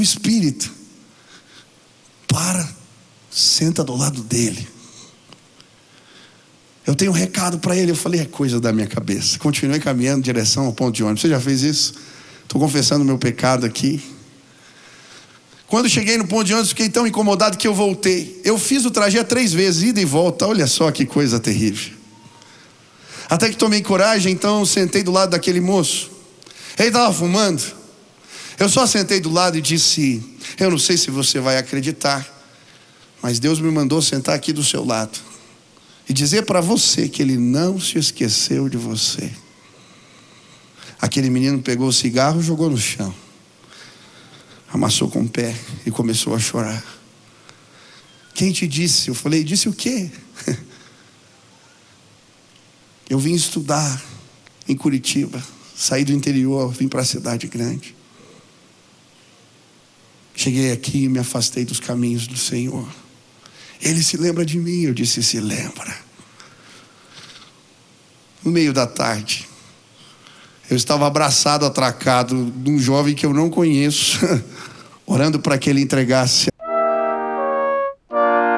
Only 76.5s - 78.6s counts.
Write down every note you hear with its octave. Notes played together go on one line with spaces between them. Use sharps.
A#3 D#4 G4 E5
C#5
A#3 D4 F4 D5